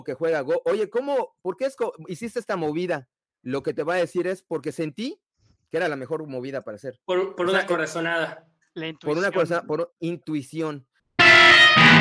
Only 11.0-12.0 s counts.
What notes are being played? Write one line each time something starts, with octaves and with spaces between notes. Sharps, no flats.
F4 E5
D#5
D#2 E3